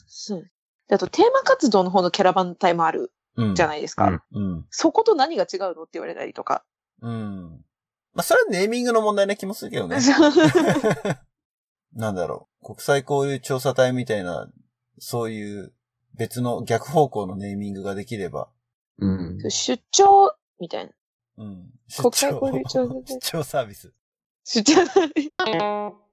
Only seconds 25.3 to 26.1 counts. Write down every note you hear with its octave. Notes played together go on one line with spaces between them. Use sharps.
F#4
A3
E3
G#3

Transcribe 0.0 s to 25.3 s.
そうです。であと、テーマ活動の方のキャラバン隊もあるうん。じゃないですか。うんうん。そこと何が違うのって言われたりとか。うん。まあ、それはネーミングの問題な気もするけどね。なんだろう、国際交流調査隊みたいな、そういう別の逆方向のネーミングができれば。うん。出張みたいな。うん。国際交流調査隊出張サービス。出張だね。